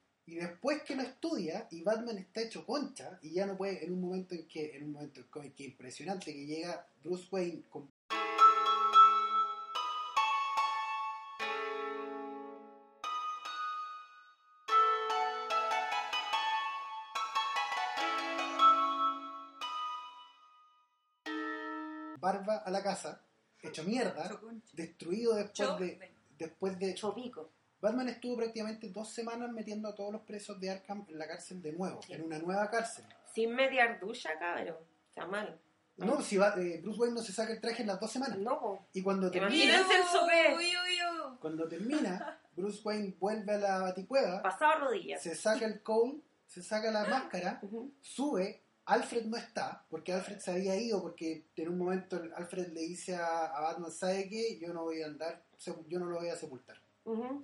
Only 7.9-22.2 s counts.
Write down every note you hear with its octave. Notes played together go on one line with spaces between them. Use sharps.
A3 E4 G#4 C#6 E6
C#6 E6
C#6 E6
C#6 E6
B5 D#6
A5 C#6
A5 C#6
A3 C#4 G#4
B5 D#6
D#6 F#6
B3 D#4 A4 C#6 E6
F#5 A5
E5 G#5
F#5 A5
G#5 B5
B5 D#6
A5 C#6
C#6 E6
A5 C#6
G#5 B5
B5
F#5 A5
C#4 E4 A4 E5 G#5
E5 G#5
D#5 F#5
C#6 E6
B5 D#6
D#4 A4